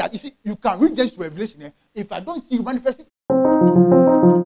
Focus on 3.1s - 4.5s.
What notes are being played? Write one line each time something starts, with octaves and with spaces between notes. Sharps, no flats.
C4
D#4
F3
F3
C4
D#4
F3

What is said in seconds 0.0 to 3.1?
that you see, you can read Genesis Revelation. Eh? If I don't see you manifesting